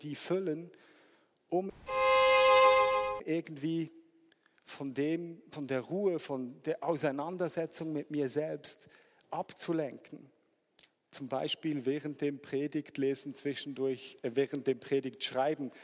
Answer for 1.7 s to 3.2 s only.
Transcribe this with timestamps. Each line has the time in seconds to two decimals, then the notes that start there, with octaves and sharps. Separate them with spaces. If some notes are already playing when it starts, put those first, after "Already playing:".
1.91 G#4 C5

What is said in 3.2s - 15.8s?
irgendwie von dem, von der Ruhe, von der Auseinandersetzung mit mir selbst abzulenken. Zum Beispiel während dem Predigtlesen zwischendurch, äh, während dem Predigtschreiben